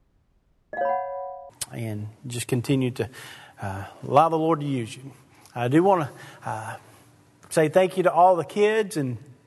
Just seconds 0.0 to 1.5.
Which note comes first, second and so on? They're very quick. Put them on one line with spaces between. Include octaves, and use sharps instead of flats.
D#5 F5 C#5 B5 F#5